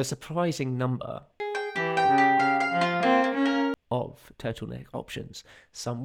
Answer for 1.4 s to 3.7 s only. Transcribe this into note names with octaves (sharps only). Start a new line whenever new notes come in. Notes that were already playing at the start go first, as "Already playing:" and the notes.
Already playing: G#4
G5
E3 G4
G5
C#3
G4
C#3 F5
F5
F3
F4
A#3 C4
A#3
C#4
A#4